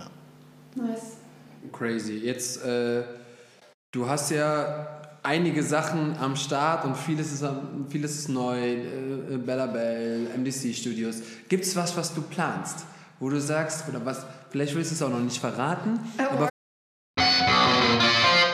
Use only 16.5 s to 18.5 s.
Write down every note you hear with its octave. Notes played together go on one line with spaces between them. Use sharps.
F2 F#5
B1
B2
A#2
F4 D5
C5 F5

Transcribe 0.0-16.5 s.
Ja. Nice. Crazy. Jetzt, äh, du hast ja einige Sachen am Start und vieles ist, vieles ist neu. Äh, Bella Bell, MDC Studios. Gibt es was, was du planst? Wo du sagst, oder was, vielleicht willst du es auch noch nicht verraten, Äh, aber